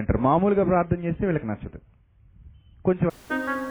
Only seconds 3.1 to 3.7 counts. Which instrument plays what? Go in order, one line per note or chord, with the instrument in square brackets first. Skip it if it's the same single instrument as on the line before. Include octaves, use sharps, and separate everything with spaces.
[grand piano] C4 [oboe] D#4
[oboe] C#4